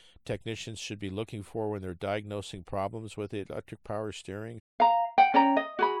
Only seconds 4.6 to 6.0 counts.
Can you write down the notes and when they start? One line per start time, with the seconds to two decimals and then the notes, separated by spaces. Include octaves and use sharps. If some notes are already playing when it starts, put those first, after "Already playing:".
4.80 F5 A#5
5.18 F#5 G5
5.34 C#4 D5 G5 A#5
5.57 D#5
5.79 F#4 G#4 B5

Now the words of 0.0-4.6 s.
technicians should be looking for when they're diagnosing problems with the electric power steering.